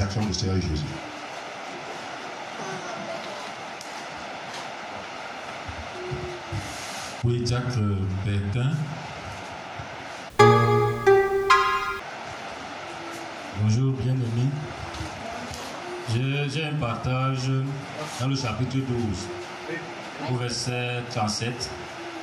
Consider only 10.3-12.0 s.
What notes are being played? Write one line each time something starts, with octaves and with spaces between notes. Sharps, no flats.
A#2 G#4 D6 G#6 C7 D7
G4
C6 D#6 F6 G#6 B6 D7